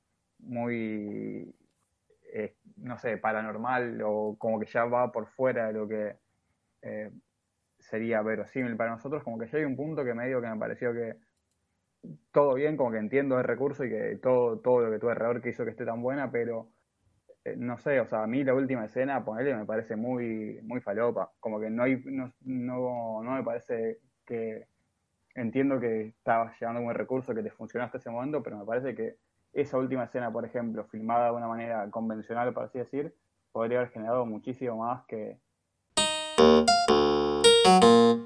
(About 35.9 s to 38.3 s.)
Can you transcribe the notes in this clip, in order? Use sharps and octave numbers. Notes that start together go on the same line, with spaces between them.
D#4
D#2
F5
D2
A#4
F#3
A#2